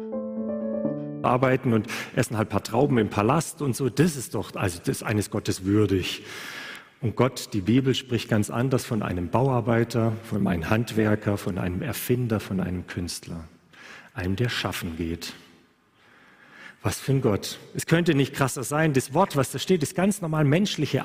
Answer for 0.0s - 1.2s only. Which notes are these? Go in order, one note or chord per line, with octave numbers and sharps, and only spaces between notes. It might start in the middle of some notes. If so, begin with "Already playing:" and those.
Already playing: A3 A4
A3 C5
A3 C#5
D5
A3 C#5
D5
D3 D5